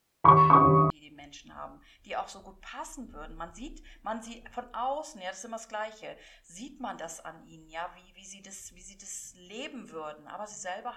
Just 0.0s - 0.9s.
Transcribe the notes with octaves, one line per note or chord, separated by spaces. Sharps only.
D#2 B5 C#6
C#6 D#6
D#2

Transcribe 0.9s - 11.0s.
die die Menschen haben, die auch so gut passen würden. Man sieht, man sieht von außen, ja, das ist immer das Gleiche, sieht man das an ihnen, ja, wie, wie sie das, wie sie das leben würden, aber sie selber